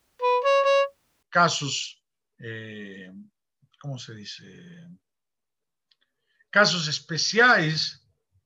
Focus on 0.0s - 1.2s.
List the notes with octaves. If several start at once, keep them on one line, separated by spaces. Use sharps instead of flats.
B4
C#5
C#5